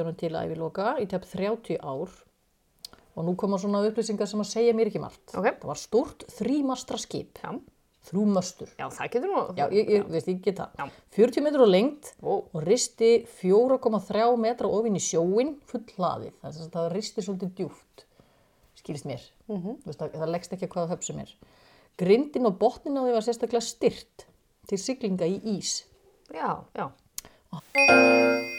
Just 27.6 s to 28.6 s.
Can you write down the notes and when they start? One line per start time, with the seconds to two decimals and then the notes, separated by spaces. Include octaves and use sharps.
27.75 C#4 C7 D#7
27.88 A#2 C4 F5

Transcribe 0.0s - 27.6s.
honum til æviloka í tæp 30 ár og nú koma svona upplýsingar sem að segja mér ekki margt Ok. það var stórt þrímastra skip Já. þrjú möstur Já, það getur nú. já, ég, ég veist, ég get það Já. 40 metrur á lengt Ó. og risti 4,3 metra ofin í sjóin full hlaðið það, það risti svolítið djúft skilst mér -hmm. veist, það, það leggst ekki að hvaða höfsum er grindin og botnin á því var sérstaklega styrt til siglinga í ís Já, já. og